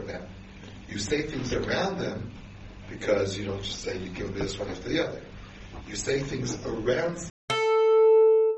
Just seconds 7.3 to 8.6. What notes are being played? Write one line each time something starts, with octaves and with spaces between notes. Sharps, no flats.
A4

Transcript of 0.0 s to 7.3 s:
about. You say things around them because you don't just say you give me this one after the other. You say things around